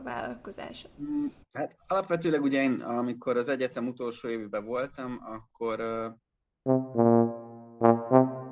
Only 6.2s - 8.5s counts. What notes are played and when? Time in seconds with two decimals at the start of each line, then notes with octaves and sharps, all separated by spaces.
6.67 C3
6.96 A#2
7.82 A#2
8.11 C3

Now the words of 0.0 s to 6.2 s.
vállalkozásot? Hát alapvetőleg ugye én, amikor az egyetem utolsó évben voltam, akkor